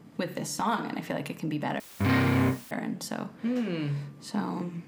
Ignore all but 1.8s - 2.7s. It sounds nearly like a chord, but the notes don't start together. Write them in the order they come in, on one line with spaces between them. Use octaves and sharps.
G2 C3 A#3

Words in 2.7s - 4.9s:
And so, so